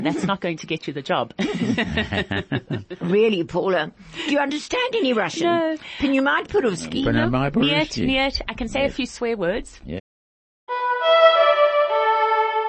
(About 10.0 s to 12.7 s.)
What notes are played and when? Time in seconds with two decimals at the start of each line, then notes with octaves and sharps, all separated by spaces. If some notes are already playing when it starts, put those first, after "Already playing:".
10.69 B4
11.01 E5
11.37 D5
11.90 A4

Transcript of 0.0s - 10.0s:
That's not going to get you the job. Really, Paula? Do you understand any Russian? No. Can you mind Purovsky? But I Niet, niet. I can say a few swear words, Yeah.